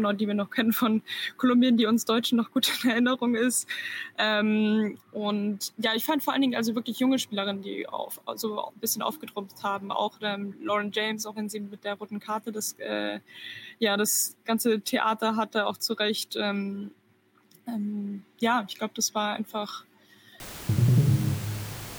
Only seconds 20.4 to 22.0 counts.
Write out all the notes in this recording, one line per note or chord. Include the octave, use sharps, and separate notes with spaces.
G#2
A#2
B2
C#3
G#2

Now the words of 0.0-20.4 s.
noch, die wir noch kennen von Kolumbien, die uns Deutschen noch gut in Erinnerung ist. Ähm, und ja, ich fand vor allen Dingen also wirklich junge Spielerinnen, die auf, also ein bisschen aufgetrumpft haben. Auch ähm, Lauren James, auch wenn sie mit der roten Karte das, äh, ja, das ganze Theater hatte, auch zu Recht. Ähm, ähm, ja, ich glaube, das war einfach